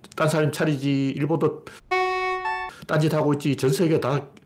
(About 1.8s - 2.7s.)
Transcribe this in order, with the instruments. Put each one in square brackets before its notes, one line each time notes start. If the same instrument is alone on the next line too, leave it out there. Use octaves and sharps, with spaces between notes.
[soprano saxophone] F#4
A5